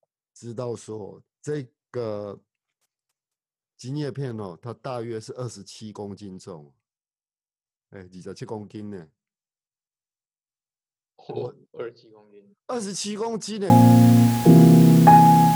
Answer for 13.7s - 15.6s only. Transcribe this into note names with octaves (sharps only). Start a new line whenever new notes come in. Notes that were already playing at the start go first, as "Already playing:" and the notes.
Already playing: A#2 F3 C4 G#5
C3 E3 A#3 F4
G#5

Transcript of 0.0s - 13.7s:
知道说这个金叶片哦，它大约是二十七公斤重，哎，二十七公斤呢？我二十七公斤，二十七公斤呢？